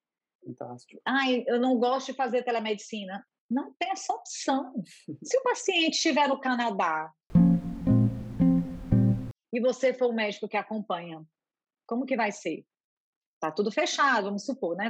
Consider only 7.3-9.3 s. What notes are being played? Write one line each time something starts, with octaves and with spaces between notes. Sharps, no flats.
F3 A#3 C#4
A#2 G#3 C4
F3 C4
A#2 G3 C4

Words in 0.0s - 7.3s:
Fantástico. Ai, eu não gosto de fazer telemedicina. Não tem essa opção. Se o paciente estiver no Canadá